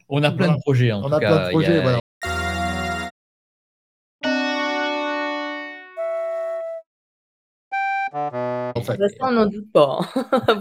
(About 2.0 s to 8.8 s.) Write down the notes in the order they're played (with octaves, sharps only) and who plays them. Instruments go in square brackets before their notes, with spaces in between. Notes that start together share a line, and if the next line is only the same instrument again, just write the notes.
[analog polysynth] E2 F#3 F5 A#6
[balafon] C4 D#5 [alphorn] D4 [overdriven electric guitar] F#4
[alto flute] E5
[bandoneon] G5
D3
B2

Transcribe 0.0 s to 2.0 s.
On a plein de projets. En on a plein de projets, voilà.